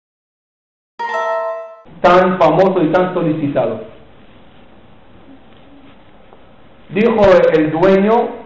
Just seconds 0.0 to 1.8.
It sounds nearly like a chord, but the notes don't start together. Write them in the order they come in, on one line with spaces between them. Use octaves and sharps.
A#4 C6 A5 E5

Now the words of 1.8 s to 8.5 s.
tan famoso y tan solicitado? Dijo el dueño,